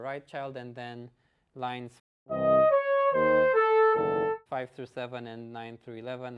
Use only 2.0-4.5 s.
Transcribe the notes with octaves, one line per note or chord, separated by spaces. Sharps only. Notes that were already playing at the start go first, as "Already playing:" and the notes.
C2 C3 E3 D#5
C#5
D#2 D#3 C5
A4
F#1 E2 D#3 A4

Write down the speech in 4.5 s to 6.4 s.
5 through 7 and 9 through 11